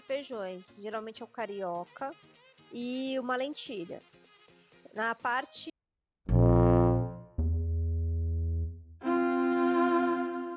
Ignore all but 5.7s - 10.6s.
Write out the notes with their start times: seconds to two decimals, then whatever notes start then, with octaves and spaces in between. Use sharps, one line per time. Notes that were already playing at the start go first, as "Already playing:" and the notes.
6.29 A#1 F2
7.38 E2
9.01 C4 F4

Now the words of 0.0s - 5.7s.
feijões. Geralmente é o carioca e uma lentilha. Na parte